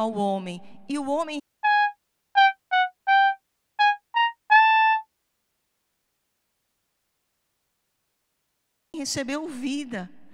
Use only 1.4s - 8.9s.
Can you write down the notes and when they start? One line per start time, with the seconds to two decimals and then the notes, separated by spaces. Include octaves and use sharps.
1.64 G#5
2.36 G5
2.72 F#5
3.08 G5
3.79 G#5
4.15 A#5
4.51 A5